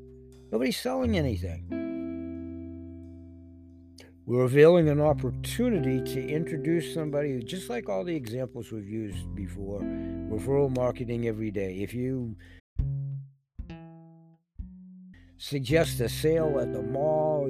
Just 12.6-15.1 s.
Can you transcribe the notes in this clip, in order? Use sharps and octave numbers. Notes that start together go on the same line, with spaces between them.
C#3
F3
E3
F#3